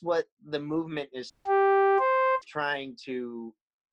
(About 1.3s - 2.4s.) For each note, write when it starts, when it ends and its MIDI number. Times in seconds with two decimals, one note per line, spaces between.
1.47 1.97 67
1.99 2.35 72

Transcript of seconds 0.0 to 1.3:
what the movement is